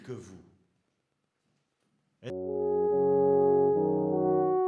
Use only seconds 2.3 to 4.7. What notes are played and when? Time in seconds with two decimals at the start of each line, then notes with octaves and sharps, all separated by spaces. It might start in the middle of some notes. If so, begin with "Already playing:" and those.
Already playing: F#2 F#3
2.47 G#4
2.89 F#2 C#3 F#3
3.72 F#2 D#3 F#3
4.13 F#4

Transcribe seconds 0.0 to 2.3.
que vous. Et